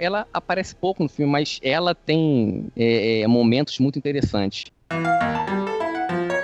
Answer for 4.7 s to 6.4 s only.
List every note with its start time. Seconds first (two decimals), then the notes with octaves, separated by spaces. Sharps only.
4.91 E3
5.05 F5
5.21 D#2
5.35 A5
5.47 G3
5.67 A4
5.80 E4
5.95 F#5
6.09 F3
6.30 C#5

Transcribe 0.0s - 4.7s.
Ela aparece pouco no filme, mas ela tem é, é, momentos muito interessantes.